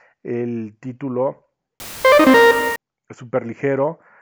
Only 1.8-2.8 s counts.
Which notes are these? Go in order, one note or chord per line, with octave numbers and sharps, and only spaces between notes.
C5
D5
D#4
C4
A#4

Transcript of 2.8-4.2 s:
superligero